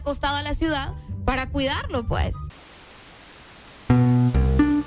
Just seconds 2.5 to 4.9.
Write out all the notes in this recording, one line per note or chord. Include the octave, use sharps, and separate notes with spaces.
B2
C2
D4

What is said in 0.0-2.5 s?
ha costado a la ciudad para cuidarlo, pues.